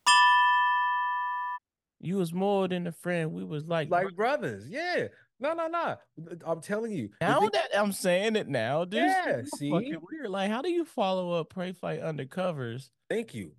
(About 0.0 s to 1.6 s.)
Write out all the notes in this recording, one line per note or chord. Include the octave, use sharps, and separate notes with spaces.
B5 D6 A6 E7 G7